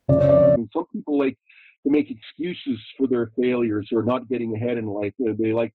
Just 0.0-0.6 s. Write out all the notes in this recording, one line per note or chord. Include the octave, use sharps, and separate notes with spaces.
F2 C#3 F3 D5
C#5
D5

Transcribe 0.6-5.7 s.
mean, some people like to make excuses for their failures or not getting ahead in life. They like